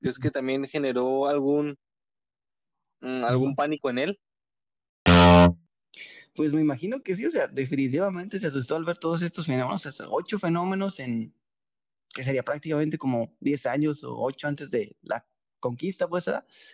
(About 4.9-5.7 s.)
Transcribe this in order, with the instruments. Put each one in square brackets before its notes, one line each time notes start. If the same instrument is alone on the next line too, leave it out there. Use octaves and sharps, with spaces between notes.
[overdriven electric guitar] F2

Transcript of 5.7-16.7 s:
Pues me imagino que sí, o sea, definitivamente se asustó al ver todos estos fenómenos, o sea, ocho fenómenos en, que sería prácticamente como diez años o ocho antes de la conquista, pues, ¿verdad?